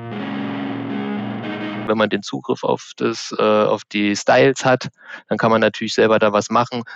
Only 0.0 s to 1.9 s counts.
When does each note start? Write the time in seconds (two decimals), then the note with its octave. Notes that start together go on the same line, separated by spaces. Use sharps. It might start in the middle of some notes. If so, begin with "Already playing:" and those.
Already playing: A#2
0.11 G#3
0.20 C#4
0.37 A#2
0.63 A#2
0.90 G#3
1.17 A#2
1.43 G#3 D#4
1.61 D#4
1.70 A#2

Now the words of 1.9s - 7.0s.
Wenn man den Zugriff auf, das, äh, auf die Styles hat, dann kann man natürlich selber da was machen.